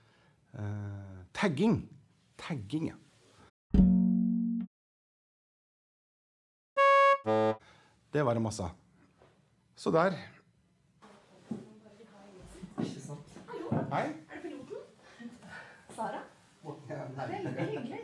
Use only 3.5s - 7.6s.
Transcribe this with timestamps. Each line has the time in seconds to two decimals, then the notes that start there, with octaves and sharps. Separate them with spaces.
3.74 F#3 A#3
6.77 C#5
7.26 A2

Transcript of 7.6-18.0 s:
Det var det masse av. Så der. Hei. Er det piloten? Sara? Veldig hyggelig.